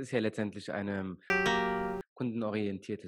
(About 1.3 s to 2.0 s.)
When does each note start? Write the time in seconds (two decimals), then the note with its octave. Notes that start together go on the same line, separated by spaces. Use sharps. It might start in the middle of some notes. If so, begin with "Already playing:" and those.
Already playing: F#3 G4
1.46 A#3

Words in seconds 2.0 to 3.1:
kundenorientierte